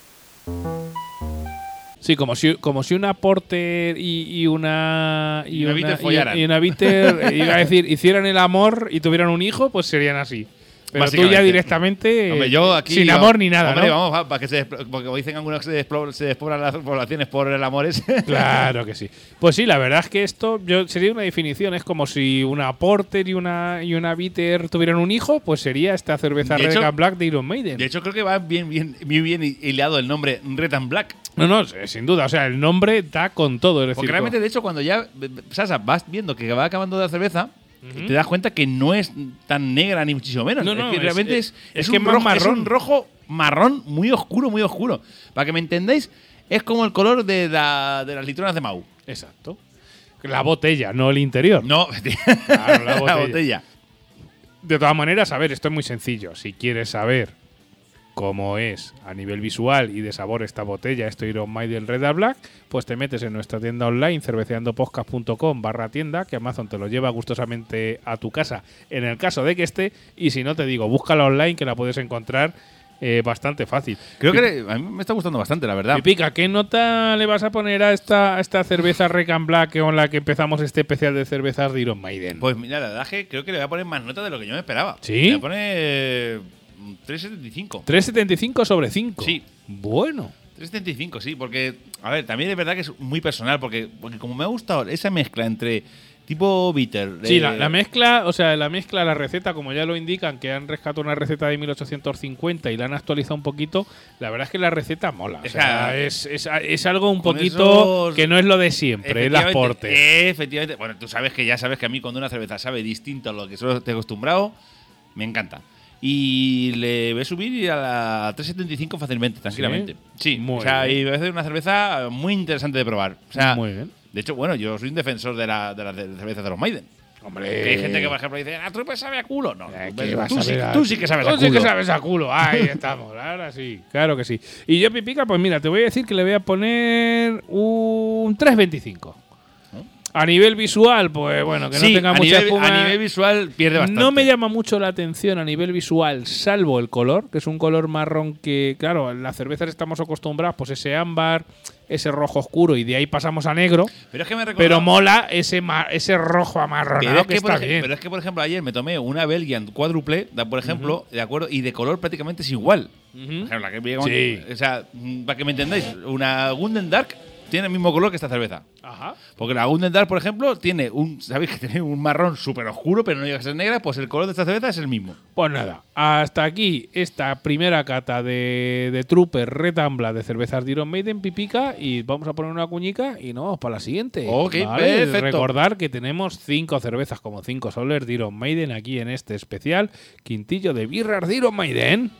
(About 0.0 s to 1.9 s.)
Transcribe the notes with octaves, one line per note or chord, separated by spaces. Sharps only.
F2
E3
B5
D#2
G5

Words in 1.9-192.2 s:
sí, como si, como si una porter y, y una y Y una bitter follaran. y una bitter, iba a decir, hicieran el amor y tuvieran un hijo, pues serían así. Pero tú ya directamente Hombre, yo aquí. sin amor ni nada, hombre, ¿no? vamos, va, para que se porque dicen algunos que se, despoblan las poblaciones por el amor ese. Claro que sí. Pues sí, la verdad es que esto yo, sería una definición. Es como si una Porter y una, y una Bitter tuvieran un hijo, pues sería esta cerveza De Red hecho- and Black de Iron Maiden. De hecho, creo que va bien, bien, muy bien hilado el nombre Red and Black. no, no, sin duda. O sea, el nombre da con todo. Es decir, Porque realmente, de hecho, cuando ya, Sasa, vas viendo que va acabando de la cerveza, te das cuenta que no es tan negra ni muchísimo menos. No, es que realmente es- es, es es que un rojo, es marrón. un rojo marrón muy oscuro, muy oscuro. Para que me entendáis, es como el color de, la- de las litronas de Mau. Exacto. La botella, no el interior. No, Claro, la la botella. botella. De todas maneras, a ver, esto es muy sencillo. Si quieres saber cómo es a nivel visual y de sabor esta botella, este Iron Maiden Red and Black, pues te metes en nuestra tienda online, cerveceandopodcast.com barra tienda, que Amazon te lo lleva gustosamente a tu casa en el caso de que esté, y si no te digo, búscala online que la puedes encontrar eh, bastante fácil. Creo que a mí me está gustando bastante, la verdad. Pipica, ¿qué nota le vas a poner a esta, a esta cerveza Red and Black con la que empezamos este especial de cervezas de Iron Maiden? Pues mira, la verdad que creo que le voy a poner más nota de lo que yo me esperaba. ¿Sí? Le voy a poner 3.75. 3,75 sobre 5. Sí. Bueno. 375, sí, porque, a ver, también es verdad que es muy personal, porque, porque como me ha gustado esa mezcla entre tipo bitter. Sí, eh, la, la mezcla, o sea, la mezcla, la receta, como ya lo indican, que han rescatado una receta de 1850 y la han actualizado un poquito, la verdad es que la receta mola. O sea, es, es- es algo un poquito esos- que no es lo de siempre, el aporte. eh, efectivamente. Bueno, tú sabes que ya sabes que a mí cuando una cerveza sabe distinto a lo que solo estoy acostumbrado, me encanta. Y le voy a subir a la 375 fácilmente, tranquilamente. Sí, Muy o sea, bien. y va a ser una cerveza muy interesante de probar. O sea, Muy bien. De hecho, bueno, yo soy un defensor de la, de la de- cerveza de los Maiden. Hombre, hay gente que, por ejemplo, dice, ah, tú pues sabe a culo. No, Eh, tú, ¿qué vas tú sí, a- tú sí que sabes Tú a sí culo. que sabes a culo. Ahí estamos, ahora sí. Claro que sí. Y yo, Pipica, pues mira, te voy a decir que le voy a poner un 3.25. A nivel visual, pues bueno, que Sí, no tenga a mucha nivel, espuma. a nivel visual pierde bastante. No me llama mucho la atención a nivel visual, salvo el color, que es un color marrón que, claro, en las cervezas estamos acostumbrados, pues ese ámbar, ese rojo oscuro, y de ahí pasamos a negro. Pero es que me Pero mola ese, ese rojo amarronado Pero es, que, que, por está ej- bien. pero es que, por ejemplo, ayer me tomé una Belgian cuádruple, por ejemplo, de acuerdo, y de color prácticamente es igual. Por ejemplo, la que Sí. O sea, mm, para que me entendáis, una Gunden Dark tiene el mismo color que esta cerveza. Ajá. Porque la Dark, por ejemplo, tiene un, ¿sabéis que tiene un marrón súper oscuro, pero no llega a ser negra? Pues el color de esta cerveza es el mismo. Pues nada, hasta aquí esta primera cata de, de Trooper Retambla de cervezas de Iron Maiden Pipica y vamos a poner una cuñica y nos vamos para la siguiente. Ok, perfecto. Recordar que tenemos cinco cervezas como cinco soles de Iron Maiden aquí en este especial quintillo de birras de Iron Maiden.